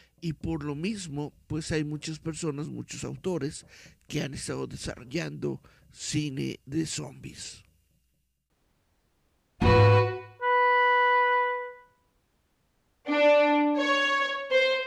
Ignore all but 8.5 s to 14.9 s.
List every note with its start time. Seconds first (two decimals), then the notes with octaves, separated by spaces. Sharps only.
9.62 G#2 F4 F#4 B4
10.42 B4
13.09 D4
13.77 C#5
14.52 C5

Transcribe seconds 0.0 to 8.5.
y por lo mismo pues hay muchas personas, muchos autores que han estado desarrollando cine de zombies.